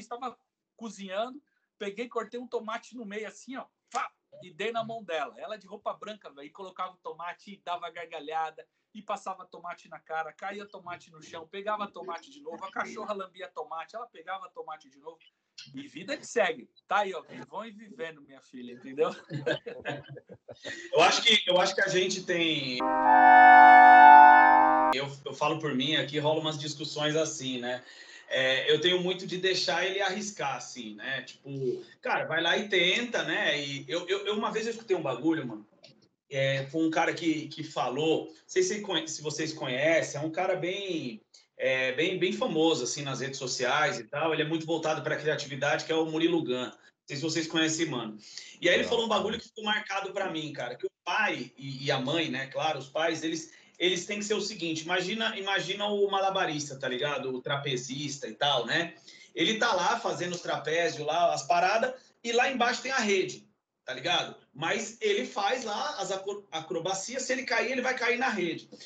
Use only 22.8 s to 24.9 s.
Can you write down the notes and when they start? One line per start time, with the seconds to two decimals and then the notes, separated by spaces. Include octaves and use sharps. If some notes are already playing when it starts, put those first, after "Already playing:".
Already playing: C4 D#4 G4
23.05 F#5 A5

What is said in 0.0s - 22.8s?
Estava cozinhando, peguei, cortei um tomate no meio assim, ó, e dei na mão dela. Ela de roupa branca, velho, colocava o tomate, e dava gargalhada, e passava tomate na cara, caía tomate no chão, pegava tomate de novo, a cachorra lambia tomate, ela pegava tomate de novo. E vida que segue. Tá aí, ó. Vivão e vivendo, minha filha, entendeu? eu acho que, eu acho que a gente tem.